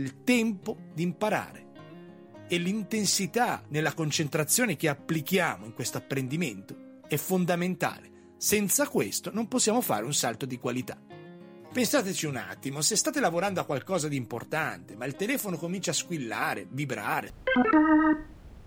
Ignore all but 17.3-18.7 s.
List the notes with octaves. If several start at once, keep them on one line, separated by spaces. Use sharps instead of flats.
C5
B3
A4
D#4